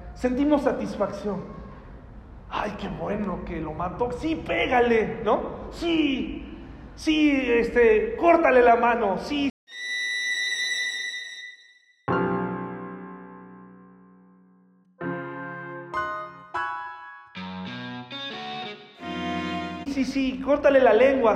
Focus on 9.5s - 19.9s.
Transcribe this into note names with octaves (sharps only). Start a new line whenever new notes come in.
A#6 B6
B1 F3 F#3 C#4 G4 F6
C#3 F3 C5
D#5 C6 F#6
G#5 B5 C#6 E6 F#6 G#6
F#2
B2
C#4
A3 F#4
G#3 A#3
F2 F#3 B3 D#4 F4 F5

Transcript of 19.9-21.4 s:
sí, sí, córtale la lengua.